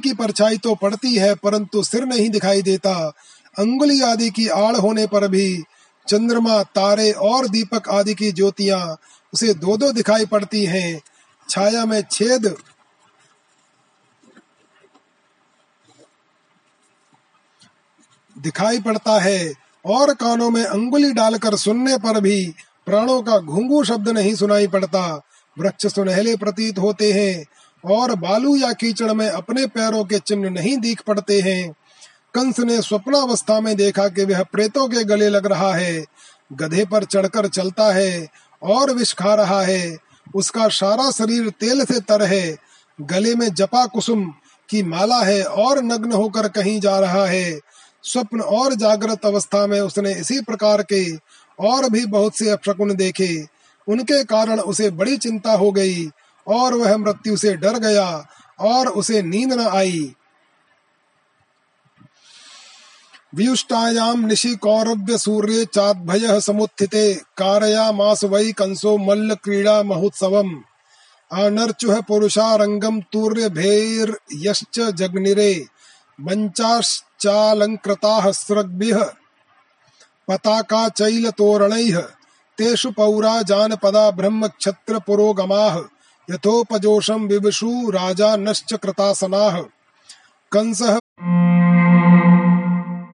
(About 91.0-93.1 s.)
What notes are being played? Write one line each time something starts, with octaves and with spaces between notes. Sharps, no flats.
F3 A#3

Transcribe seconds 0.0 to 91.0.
की परछाई तो पड़ती है, परंतु सिर नहीं दिखाई देता। अंगुली आदि की आड़ होने पर भी चंद्रमा, तारे और दीपक आदि की ज्योतियाँ उसे दो दो दिखाई पड़ती हैं। छाया में छेद दिखाई पड़ता है और कानों में अंगुली डालकर सुनने पर भी प्राणों का घुंगू शब्द नहीं सुनाई पड़ता। वृक्ष सुनहले प्रतीत होते हैं और बालू या कीचड़ में अपने पैरों के चिन्ह नहीं दिख पड़ते हैं। कंस ने स्वप्नावस्था में देखा कि वह प्रेतों के गले लग रहा है, गधे पर चढ़कर चलता है और विष खा रहा है। उसका सारा शरीर तेल से तर है। गले में जपा कुसुम की माला है और नग्न होकर कहीं जा रहा है। स्वप्न और जागृत अवस्था में उसने इसी प्रकार के और भी बहुत से अपशकुन देखे। उनके कारण उसे बड़ी चिंता हो गई और वह मृत्यु से डर गया और उसे नींद न आई। व्युष्टायाम निशि कौरव्य सूर्य चाद्भय समुत्थिते। कारयामास वै कंसो मल्ल क्रीड़ा महोत्सवम। अनर्चुह पुरुषारंगम तूर्य भेर यश्च जग्निरे पताका चैल तोरणैः। तेषु पौरा जानपदा पुरोगमाः। यथोपजोषम विवशु राजा नश्च कृतासनाः। कंसः